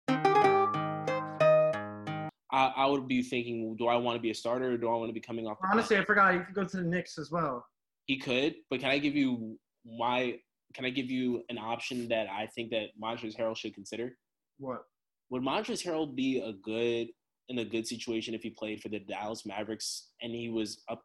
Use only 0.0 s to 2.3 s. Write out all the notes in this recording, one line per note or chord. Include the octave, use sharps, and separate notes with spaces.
D#3 C4
G4
G#4
G#2 G4
D#3
G#2 C5
D#3 D#5
G#2
D#3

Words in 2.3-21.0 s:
I, I would be thinking, do I want to be a starter or do I want to be coming off? the Honestly, bench? I forgot. You could go to the Knicks as well. he could, but can I give you why? Can I give you an option that I think that Montrezl Harrell should consider? What? Would Montrezl Harrell be a good in a good situation if he played for the Dallas Mavericks and he was up